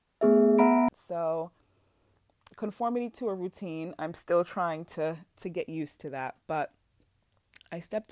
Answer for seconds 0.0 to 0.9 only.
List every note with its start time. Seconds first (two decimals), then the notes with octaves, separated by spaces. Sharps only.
0.21 A3 B3 G#4 E5
0.58 B3 E5 F#5 A#5 B5 D7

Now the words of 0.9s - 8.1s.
So conformity to a routine, I'm still trying to to get used to that, but I stepped